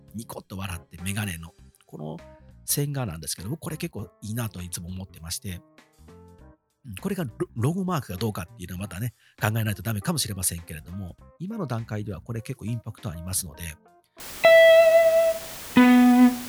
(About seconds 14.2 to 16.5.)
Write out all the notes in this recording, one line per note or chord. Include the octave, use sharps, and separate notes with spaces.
E5
B3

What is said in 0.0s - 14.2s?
ニコッと笑って、メガネの、この線画なんですけども、これ結構いいなといつも思ってまして、これがロゴマークがどうかっていうのはまたね、考えないとダメかもしれませんけれども、今の段階ではこれ結構インパクトありますので、